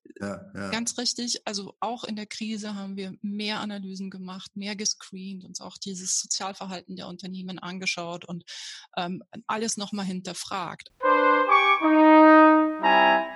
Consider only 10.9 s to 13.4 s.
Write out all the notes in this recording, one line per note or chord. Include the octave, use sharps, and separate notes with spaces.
D4 B4 C5
G4 G#5 C#6 D6
D#4
G3 C4 E4 G#5 A#5